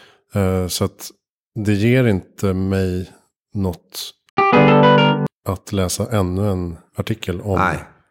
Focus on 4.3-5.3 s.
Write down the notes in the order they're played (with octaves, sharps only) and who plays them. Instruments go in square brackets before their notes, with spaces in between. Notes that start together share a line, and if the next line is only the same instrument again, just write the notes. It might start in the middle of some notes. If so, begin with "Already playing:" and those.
[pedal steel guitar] G4
D3 G3 B3 G#4
A4
B4
A#4